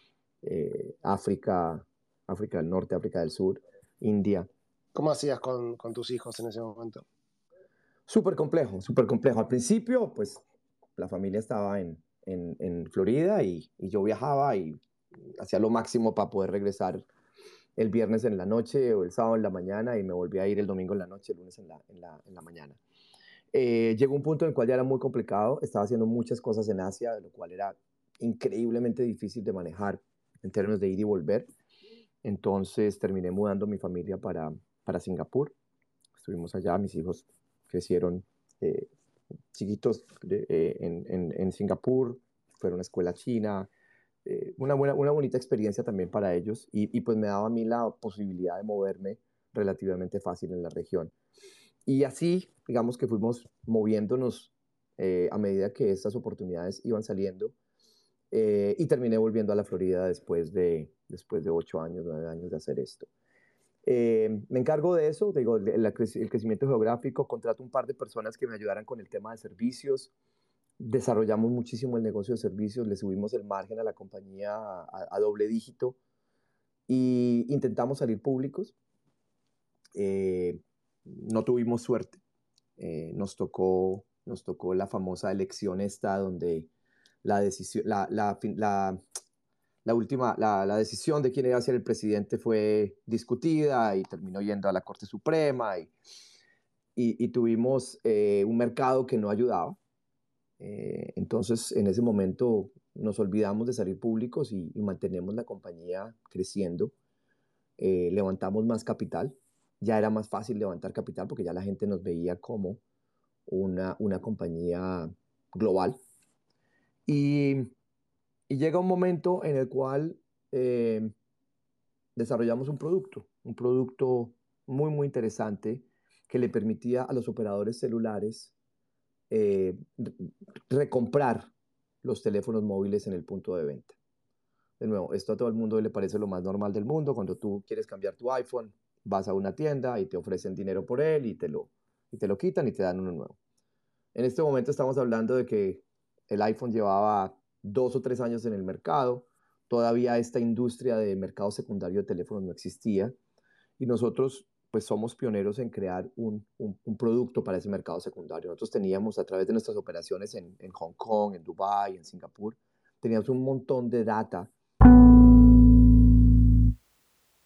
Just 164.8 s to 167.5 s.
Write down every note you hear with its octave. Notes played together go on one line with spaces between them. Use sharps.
A1 B3